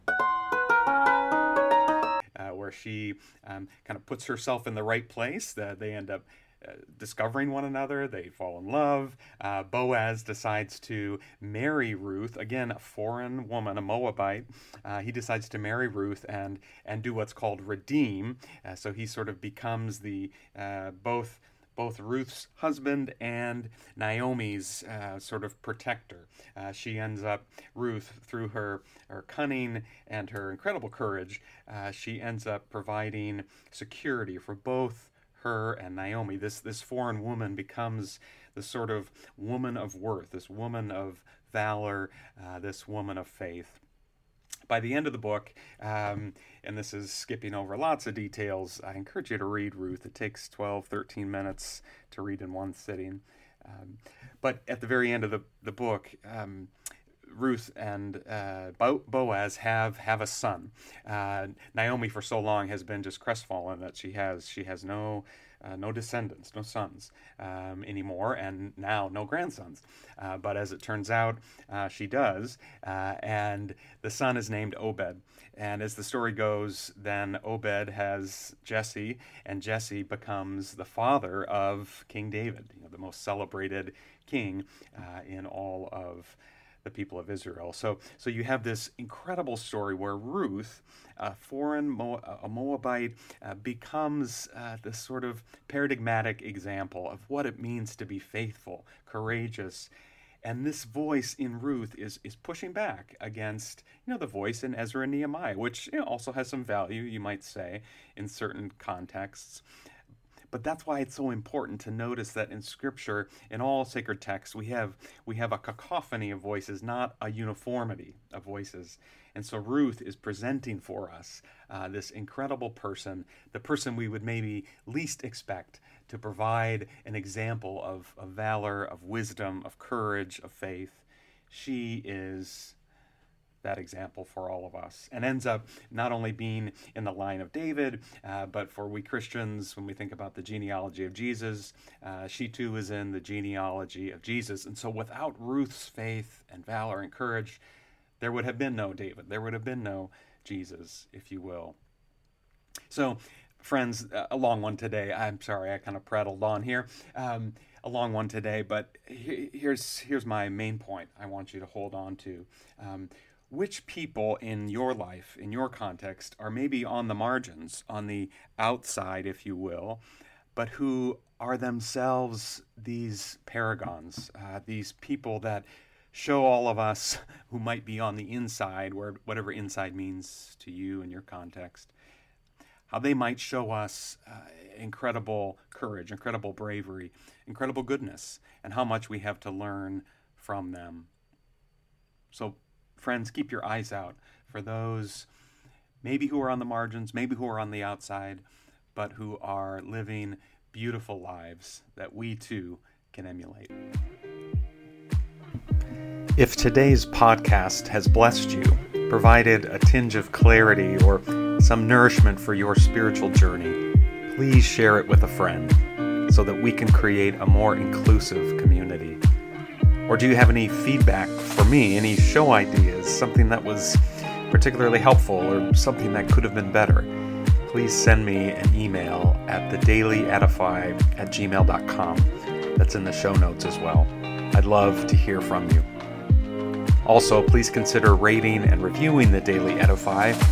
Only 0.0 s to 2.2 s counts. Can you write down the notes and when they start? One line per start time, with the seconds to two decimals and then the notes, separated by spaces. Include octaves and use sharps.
0.08 F#5
0.19 C6
0.52 B4
0.69 A#4
0.87 C#4
1.06 B4
1.32 D#4
1.56 C#5
1.71 A#5
1.88 D#4
2.03 E6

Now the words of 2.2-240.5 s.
uh, where she um, kind of puts herself in the right place. they end up discovering one another. They fall in love. Uh, Boaz decides to marry Ruth, again, a foreign woman, a Moabite. Uh, he decides to marry Ruth and, and do what's called redeem. Uh, so he sort of becomes the uh, both both Ruth's husband and Naomi's uh, sort of protector. Uh, she ends up, Ruth, through her, her cunning and her incredible courage, uh, she ends up providing security for both her and Naomi, this this foreign woman becomes the sort of woman of worth, this woman of valor, uh, this woman of faith. By the end of the book, um, and this is skipping over lots of details, I encourage you to read Ruth. It takes 12, 13 minutes to read in one sitting. Um, but at the very end of the, the book, um, Ruth and uh, Bo- Boaz have have a son. Uh, Naomi for so long has been just crestfallen that she has she has no uh, no descendants, no sons um, anymore, and now no grandsons. Uh, but as it turns out, uh, she does, uh, and the son is named Obed. And as the story goes, then Obed has Jesse, and Jesse becomes the father of King David, you know, the most celebrated king in all of the people of Israel. So, so you have this incredible story where Ruth, a foreign Mo- a Moabite, uh, becomes uh, this sort of paradigmatic example of what it means to be faithful, courageous, And this voice in Ruth is is pushing back against you know the voice in Ezra and Nehemiah, which you know, also has some value, you might say, in certain contexts. But that's why it's so important to notice that in Scripture, in all sacred texts, we have we have a cacophony of voices, not a uniformity of voices. And so Ruth is presenting for us uh, this incredible person, the person we would maybe least expect to provide an example of, of valor, of wisdom, of courage, of faith. She is that example for all of us and ends up not only being in the line of David, uh, but for we Christians, when we think about the genealogy of Jesus, uh, she too is in the genealogy of Jesus. And so without Ruth's faith and valor and courage, there would have been no David. There would have been no Jesus, if you will. So, friends, a long one today. I'm sorry, I kind of prattled on here. Um, a long one today, but here's here's my main point. I want you to hold on to. Um, which people in your life, in your context, are maybe on the margins, on the outside, if you will, but who are themselves these paragons, uh, these people that show all of us who might be on the inside, where whatever inside means to you in your context, how they might show us uh, incredible courage, incredible bravery, incredible goodness, and how much we have to learn from them. So friends, keep your eyes out for those maybe who are on the margins, maybe who are on the outside, but who are living beautiful lives that we too can emulate. If today's podcast has blessed you, provided a tinge of clarity or some nourishment for your spiritual journey, please share it with a friend so that we can create a more inclusive community. Or do you have any feedback for me, any show ideas, something that was particularly helpful or something that could have been better? Please send me an email at thedailyedify at gmail.com. That's in the show notes as well. I'd love to hear from you. Also, please consider rating and reviewing the Daily Edify